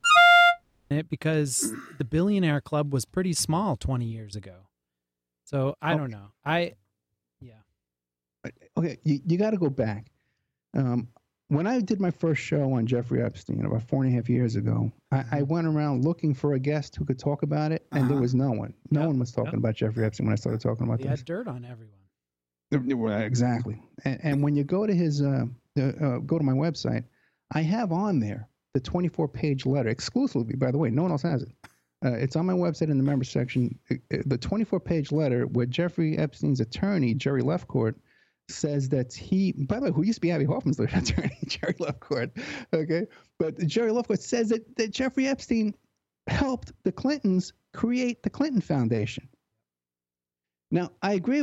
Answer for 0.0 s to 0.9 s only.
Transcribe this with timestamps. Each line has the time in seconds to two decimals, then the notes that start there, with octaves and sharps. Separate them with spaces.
0.05 F6
0.10 D#6
0.16 F5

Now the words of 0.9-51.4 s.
it because the billionaire club was pretty small twenty years ago. So I Oh. don't know. I yeah. okay, you, you got to go back. Um, when I did my first show on Jeffrey Epstein about four and a half years ago, I, I went around looking for a guest who could talk about it, and there Uh-huh. was no one. No Yep, one was talking yep. about Jeffrey Epstein when I started talking about He this. had dirt on everyone. Exactly. And, and when you go to his, uh, uh, uh, go to my website, I have on there the 24 page letter exclusively, by the way, no one else has it, Uh, it's on my website in the member section. Uh, uh, The 24 page letter where Jeffrey Epstein's attorney, Jerry Lefcourt, says that he, by the way, who used to be Abbie Hoffman's attorney, Jerry Lefcourt. okay? But Jerry Lefcourt says that, that Jeffrey Epstein helped the Clintons create the Clinton Foundation. Now, I agree